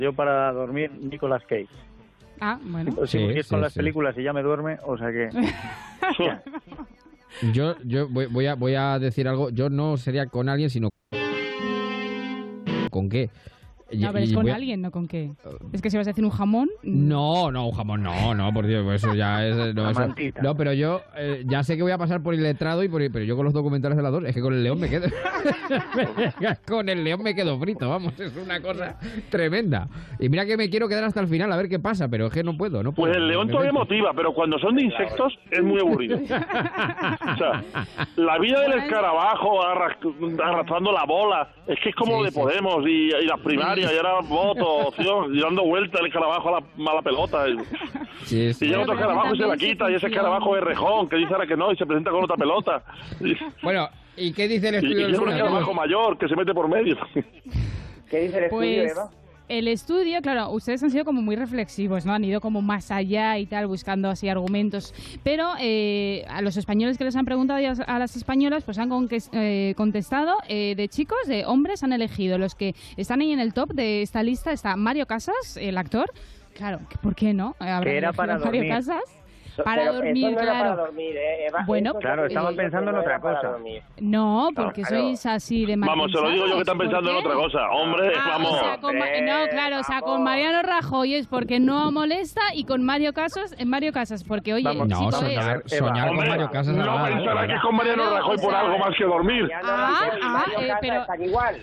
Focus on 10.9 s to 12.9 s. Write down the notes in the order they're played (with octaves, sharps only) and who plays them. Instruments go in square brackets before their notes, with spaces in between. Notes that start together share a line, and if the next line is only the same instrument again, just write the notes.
[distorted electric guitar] D4 [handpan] G#4 C5
[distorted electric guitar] C4
[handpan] G#3 B3
B4
[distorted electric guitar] E3 G3 [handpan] A3 A#3 B4